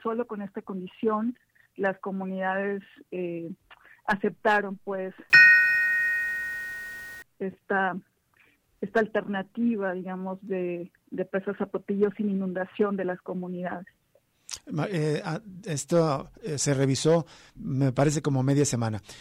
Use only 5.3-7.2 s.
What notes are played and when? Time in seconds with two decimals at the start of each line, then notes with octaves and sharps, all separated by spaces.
5.33 F#6 A#6 D#7